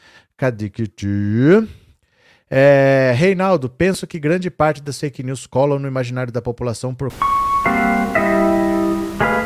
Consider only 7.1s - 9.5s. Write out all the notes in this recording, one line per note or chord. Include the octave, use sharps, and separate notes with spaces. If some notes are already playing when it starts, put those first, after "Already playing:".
C#6
G3 A#3 C4 F#4 F5
G3 E4 D#5 E5
G#3 A3 G#4 B4 F5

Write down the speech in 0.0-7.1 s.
Cadê que É, Reinaldo, penso que grande parte das fake news colam no imaginário da população por